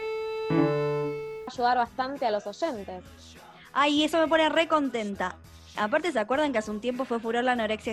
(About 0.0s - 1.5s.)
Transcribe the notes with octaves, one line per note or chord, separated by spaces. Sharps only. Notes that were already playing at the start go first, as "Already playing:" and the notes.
Already playing: A4
E3
D3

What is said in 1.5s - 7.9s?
ayudar bastante a los oyentes. Ay, eso me pone re contenta. Aparte, ¿se acuerdan que hace un tiempo fue furor la anorexia